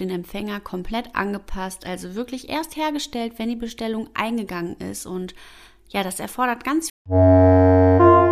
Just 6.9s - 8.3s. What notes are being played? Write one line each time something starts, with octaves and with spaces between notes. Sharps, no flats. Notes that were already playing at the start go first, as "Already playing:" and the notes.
F#2
F4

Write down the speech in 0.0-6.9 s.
den Empfänger komplett angepasst, also wirklich erst hergestellt, wenn die Bestellung eingegangen ist. Und ja, das erfordert ganz